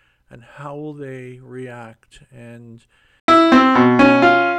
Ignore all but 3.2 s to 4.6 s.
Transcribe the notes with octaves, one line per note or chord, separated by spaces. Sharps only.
E4
C4
B2
C#4
F4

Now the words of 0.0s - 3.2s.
and how will they react? And